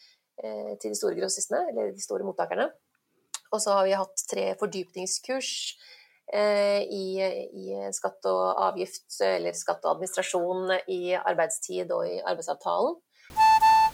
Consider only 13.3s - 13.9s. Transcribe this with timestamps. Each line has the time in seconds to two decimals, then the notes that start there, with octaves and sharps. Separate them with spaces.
13.37 A5
13.61 A5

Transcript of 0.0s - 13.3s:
eh, til de store grossistene, eller de store mottakerne. Og så har vi hatt tre fordypningskurs eh, i, i, skatt og avgift, eller skatt og administrasjon i arbeidstid og i arbeidsavtalen.